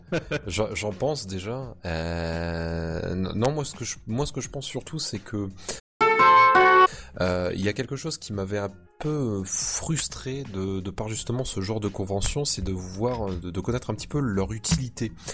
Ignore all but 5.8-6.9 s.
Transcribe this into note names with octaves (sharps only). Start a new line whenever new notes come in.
A4
C5
F#4